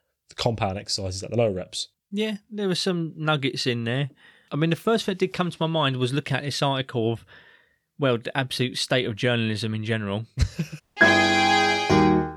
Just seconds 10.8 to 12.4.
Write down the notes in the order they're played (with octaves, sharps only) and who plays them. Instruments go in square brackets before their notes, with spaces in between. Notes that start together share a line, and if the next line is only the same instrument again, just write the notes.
[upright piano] G1 E4 G#6 [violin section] G#4 G5 G#5
[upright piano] D#2 [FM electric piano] G3 D#4 F#4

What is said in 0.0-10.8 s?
the compound exercises at the lower reps. Yeah, there were some nuggets in there. I mean, the first thing that did come to my mind was looking at this article of, well, the absolute state of journalism in general,